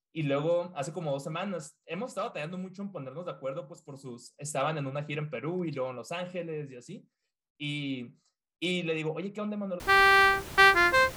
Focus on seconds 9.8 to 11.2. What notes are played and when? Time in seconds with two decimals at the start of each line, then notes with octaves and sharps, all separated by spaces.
9.88 G4
10.58 G4
10.75 F4
10.93 C5